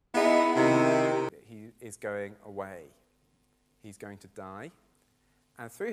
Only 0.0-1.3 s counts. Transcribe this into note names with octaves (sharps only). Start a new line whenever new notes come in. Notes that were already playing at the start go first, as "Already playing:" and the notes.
B3 D#4 E4 G#4
C3 D#3 E4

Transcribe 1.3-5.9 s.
that he is going away. He's going to die, and through